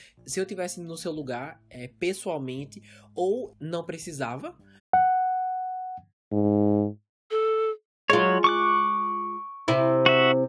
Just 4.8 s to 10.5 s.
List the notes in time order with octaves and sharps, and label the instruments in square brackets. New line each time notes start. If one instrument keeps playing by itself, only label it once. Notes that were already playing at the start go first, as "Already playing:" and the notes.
[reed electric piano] F#5
[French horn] G#2
[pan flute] A4
[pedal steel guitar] F#3 C#5 [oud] G#3 F4
[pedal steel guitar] C#6 D6 F#6
[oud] C3 E4
[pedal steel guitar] F#4 E5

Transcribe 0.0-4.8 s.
Se eu tivesse no seu lugar, é, pessoalmente, ou não precisava,